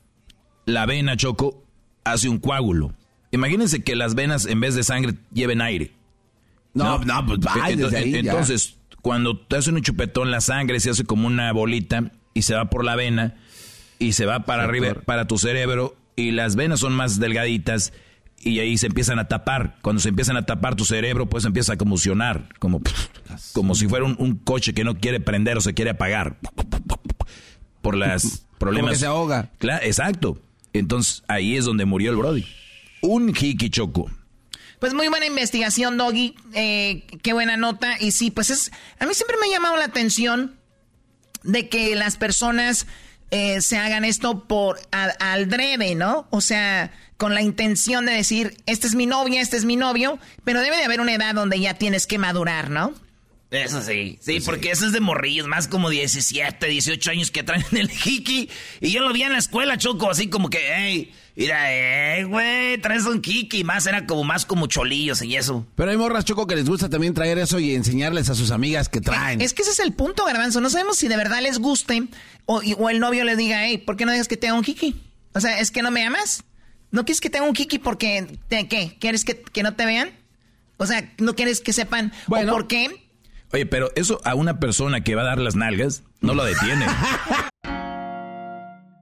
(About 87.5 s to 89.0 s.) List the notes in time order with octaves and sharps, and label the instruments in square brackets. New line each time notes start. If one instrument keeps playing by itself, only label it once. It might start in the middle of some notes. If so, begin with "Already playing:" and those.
[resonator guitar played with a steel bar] A#2 C#4 [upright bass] D#3 F#3 [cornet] F5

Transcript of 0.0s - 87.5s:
la vena choco, hace un coágulo. Imagínense que las venas en vez de sangre lleven aire. No, no, pues va, entonces, entonces cuando te hacen un chupetón, la sangre se hace como una bolita y se va por la vena y se va para arriba, para tu cerebro y las venas son más delgaditas y ahí se empiezan a tapar. Cuando se empiezan a tapar tu cerebro, pues empieza a conmocionar, como, como si fuera un, coche que no quiere prender o se quiere apagar. Por las problemas. Como que se ahoga. Claro, exacto. Entonces ahí es donde murió el Brody. Un jiki choco. Pues muy buena investigación, Doggy. Eh, qué buena nota. Y sí, pues es. A mí siempre me ha llamado la atención de que las personas eh, se hagan esto por al dreve, ¿no? O sea, con la intención de decir, esta es mi novia, este es mi novio, pero debe de haber una edad donde ya tienes que madurar, ¿no? Eso sí, sí, porque eso es de morrillos, más como 17, 18 años que traen el hiki. Y yo lo vi en la escuela, Choco, así como que, hey, mira, eh, güey, traes un hiki. Más era como más como cholillos y eso. Pero hay morras, Choco, que les gusta también traer eso y enseñarles a sus amigas que traen. Es que ese es el punto, Garbanzo. No sabemos si de verdad les guste o, o el novio le diga, hey, ¿por qué no dejas que tenga un hiki? O sea, ¿es que no me amas? ¿No quieres que tenga un hiki porque, ¿qué? ¿Quieres que, que no te vean? O sea, ¿no quieres que sepan bueno, por qué? Oye, pero eso a una persona que va a dar las nalgas no lo detiene.